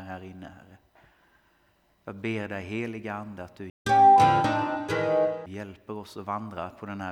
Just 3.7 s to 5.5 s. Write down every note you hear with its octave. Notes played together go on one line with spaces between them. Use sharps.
C#4 G4
E2 D3 F3
C4 D4 D#4
D#3 E3 G#3